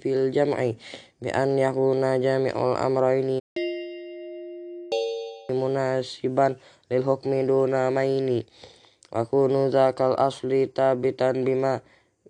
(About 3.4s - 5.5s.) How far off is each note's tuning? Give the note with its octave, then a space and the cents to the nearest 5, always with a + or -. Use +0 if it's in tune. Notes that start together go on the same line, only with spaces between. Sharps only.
F4 +0 D#5 +0
A#4 -30 C#5 +10 G5 +0